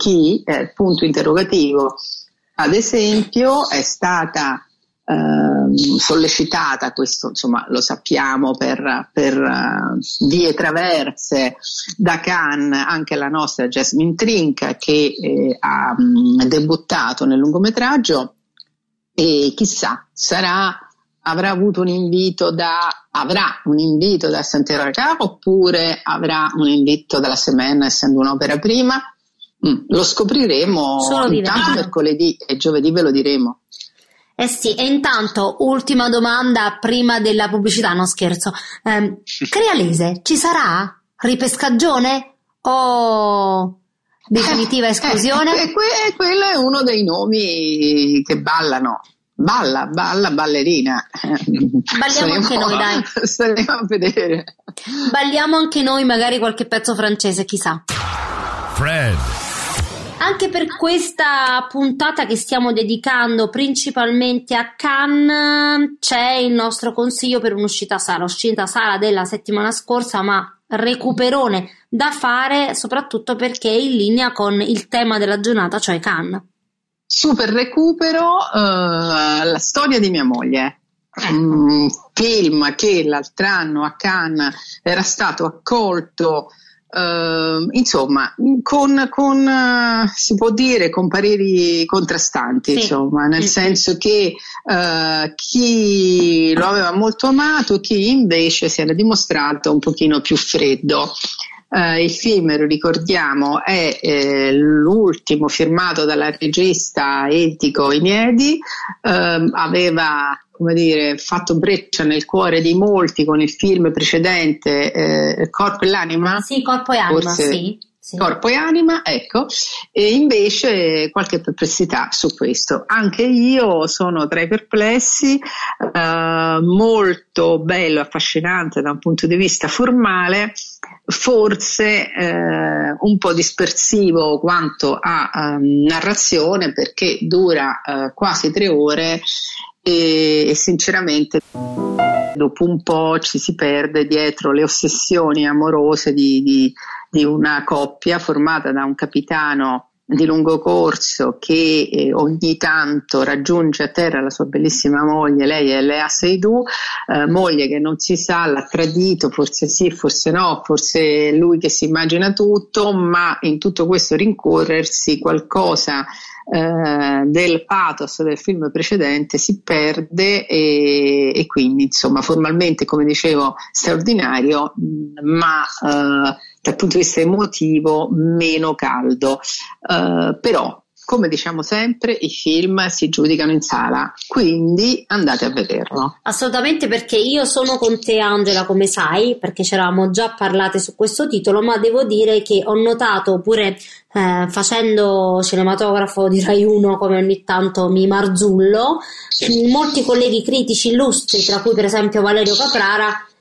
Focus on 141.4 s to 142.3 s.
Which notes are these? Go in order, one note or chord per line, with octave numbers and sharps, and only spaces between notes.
B2
G3 B3 E4
B2 F5
E5